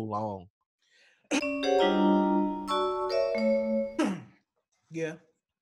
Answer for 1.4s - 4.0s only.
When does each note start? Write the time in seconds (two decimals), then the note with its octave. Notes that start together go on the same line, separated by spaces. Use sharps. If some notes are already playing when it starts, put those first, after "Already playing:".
1.41 C#4 D5
1.63 G4 G#4 C5 C#5 F#5
1.79 G3 D4 E4 F4 D#5 A#5
2.68 F#4 D5 A5 C#6 E6
3.10 A#4 C#5 D5 E5
3.35 A3 C#5